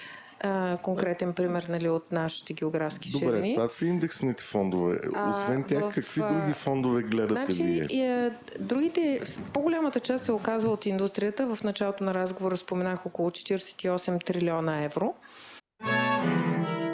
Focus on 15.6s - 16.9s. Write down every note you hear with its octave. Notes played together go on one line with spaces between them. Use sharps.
B2 A3 C#5 A5
D3 E3 F3 G3 G#3 B3
E4 A#4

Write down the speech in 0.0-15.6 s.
а, конкретен пример нали, от нашите географски Добре, ширини. това са индексните фондове. Освен А, тях, в, какви други фондове гледате Значи, вие? и, а, другите, по-голямата част се оказва от индустрията. В началото на разговора споменах около 48 трилиона евро.